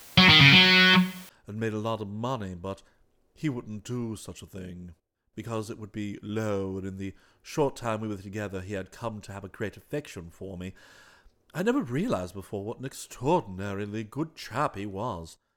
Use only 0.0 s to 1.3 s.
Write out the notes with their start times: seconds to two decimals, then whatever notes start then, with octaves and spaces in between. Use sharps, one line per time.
0.18 F#3
0.29 D#3
0.41 C#3
0.52 F#3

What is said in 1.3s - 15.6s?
and made a lot of money, but he wouldn't do such a thing because it would be low, and in the short time we were together he had come to have a great affection for me. I never realized before what an extraordinarily good chap he was.